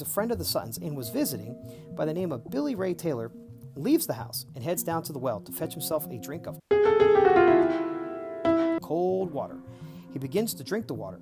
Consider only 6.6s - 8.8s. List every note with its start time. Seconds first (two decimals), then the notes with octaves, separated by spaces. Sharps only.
6.71 G#4
6.85 A4
7.00 G#4
7.15 G4
7.25 F#4
7.36 F4
7.48 E4
8.45 E4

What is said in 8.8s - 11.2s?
cold water. He begins to drink the water